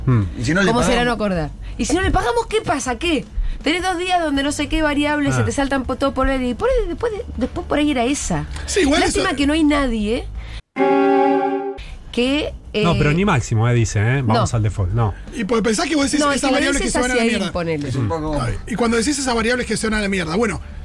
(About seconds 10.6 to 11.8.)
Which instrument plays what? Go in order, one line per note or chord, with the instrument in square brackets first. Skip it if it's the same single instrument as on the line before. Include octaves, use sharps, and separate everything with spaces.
[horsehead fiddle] C#4 G4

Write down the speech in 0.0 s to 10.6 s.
Mm. Y si no le ¿Cómo será no acordar? Y si no le pagamos, ¿qué pasa? ¿Qué? Tenés dos días donde no sé qué variables Ah. se te saltan por todo por ahí. Y por ahí- después, de- después por ahí era esa. Sí, igual Lástima eso- que no hay nadie